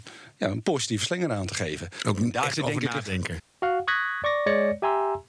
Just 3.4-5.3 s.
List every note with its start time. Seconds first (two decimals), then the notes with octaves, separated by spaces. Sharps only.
3.62 F#4 F5 F#5
3.88 C#6 D#6 F#6 G#6 A#6 B6
4.24 D5 C#6 D6 A#6
4.46 G#3 C#5 D5 A#6 C#7
4.82 G4 E5 G#5 A#5 C6 E6